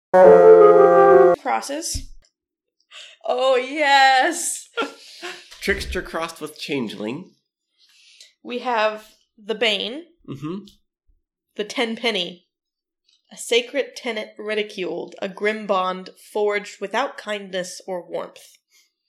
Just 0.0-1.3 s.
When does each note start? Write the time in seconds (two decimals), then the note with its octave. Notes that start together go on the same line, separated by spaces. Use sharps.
0.14 F#3
0.23 F3 A4
0.40 A4
0.59 G#4
0.76 G4
0.93 G4
1.11 F#4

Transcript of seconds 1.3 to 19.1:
crosses. Oh, yes! Trickster crossed with changeling. We have the Bane, Mm-hmm. the Tenpenny, a sacred tenet ridiculed, a grim bond forged without kindness or warmth.